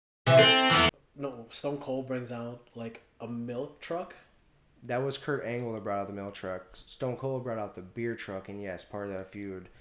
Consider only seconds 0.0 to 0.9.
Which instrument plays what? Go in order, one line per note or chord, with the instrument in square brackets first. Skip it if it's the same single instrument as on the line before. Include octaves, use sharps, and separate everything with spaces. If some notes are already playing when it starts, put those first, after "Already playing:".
[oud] C3 E3
[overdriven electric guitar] C4 [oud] A4
[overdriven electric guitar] E3 B3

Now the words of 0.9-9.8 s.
no Stone Cold brings out like a milk truck? That was Kurt Angle that brought out the milk truck. Stone Cold brought out the beer truck, and yes, part of that feud.